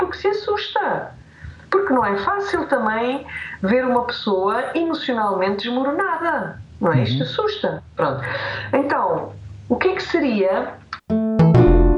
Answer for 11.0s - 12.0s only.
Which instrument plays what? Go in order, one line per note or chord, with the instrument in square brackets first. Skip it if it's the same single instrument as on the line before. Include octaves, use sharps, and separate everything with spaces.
[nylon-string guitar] A3
[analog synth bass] E3 [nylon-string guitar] A4
[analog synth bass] B2 [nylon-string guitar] D4 F4 F#4
[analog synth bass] F1